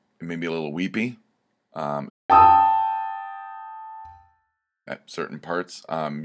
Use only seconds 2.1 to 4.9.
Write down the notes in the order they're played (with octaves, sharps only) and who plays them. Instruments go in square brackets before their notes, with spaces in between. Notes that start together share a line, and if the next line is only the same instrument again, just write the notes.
[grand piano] G5 A5 D#6 E6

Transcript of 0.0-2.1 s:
maybe a little weepy um,